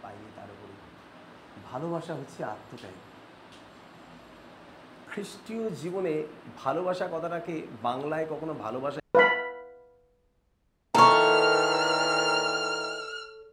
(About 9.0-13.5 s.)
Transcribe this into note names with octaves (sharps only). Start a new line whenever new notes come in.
B4 F5 B5
A#2 D#3 E3 A4 C#5 A#5 C#6 F6